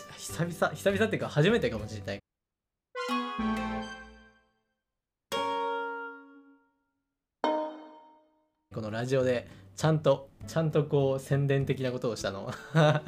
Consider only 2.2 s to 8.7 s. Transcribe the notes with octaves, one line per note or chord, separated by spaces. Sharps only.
B4 C6 F6
B3 G#4 C#6
A#1 A3 G5
C5
G6
C#4 A#4 C#5
D#4